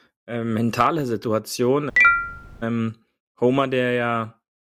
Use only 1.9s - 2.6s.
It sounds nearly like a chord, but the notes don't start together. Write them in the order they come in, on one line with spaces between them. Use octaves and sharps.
B6 D7 F6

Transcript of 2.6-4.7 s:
Ähm, Homer, der ja